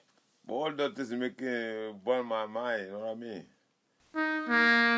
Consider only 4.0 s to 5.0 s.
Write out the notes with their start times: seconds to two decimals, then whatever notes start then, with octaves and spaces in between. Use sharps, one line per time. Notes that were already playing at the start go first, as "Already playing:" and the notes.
4.16 D#4
4.49 A#3